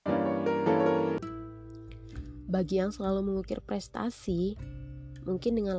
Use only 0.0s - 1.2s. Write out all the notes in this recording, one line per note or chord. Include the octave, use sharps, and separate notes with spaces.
G2 E3 A#3 C#4 D5
C#5
A#4
G2 E3 A#3 C#4 A4
C#5
A#4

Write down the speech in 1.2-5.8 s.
Bagi yang selalu mengukir prestasi, mungkin dengan